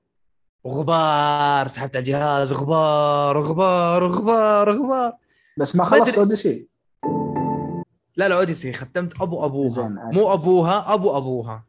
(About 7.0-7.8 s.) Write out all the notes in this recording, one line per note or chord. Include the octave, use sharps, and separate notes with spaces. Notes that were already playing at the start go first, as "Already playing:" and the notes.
F2 D3 A3 D4 A5
F2 D3 A3 D4 A5
F3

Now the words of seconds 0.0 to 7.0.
وغبار سحبت على الجهاز. غبار غبار غبار غبار. بس ما خلصت. Odyssey